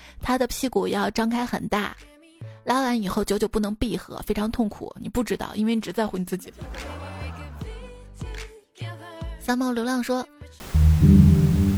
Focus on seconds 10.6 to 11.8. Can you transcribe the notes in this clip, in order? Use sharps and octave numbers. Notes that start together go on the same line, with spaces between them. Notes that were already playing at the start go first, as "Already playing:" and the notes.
D#2
F2 D3 F3 G3
E2
G2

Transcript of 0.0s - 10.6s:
它的屁股要张开很大，拉完以后久久不能闭合，非常痛苦。你不知道，因为你只在乎你自己。”三毛流浪说。